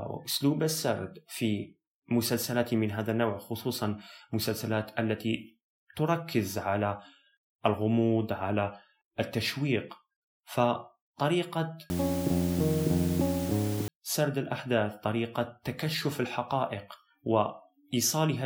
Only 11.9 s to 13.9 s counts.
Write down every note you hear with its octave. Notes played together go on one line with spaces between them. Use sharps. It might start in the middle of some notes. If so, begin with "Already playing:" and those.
Already playing: F2
C#4
F2
D#3
F2
C#4
G#2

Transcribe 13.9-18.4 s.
سرد الأحداث طريقة تكشف الحقائق وإيصالها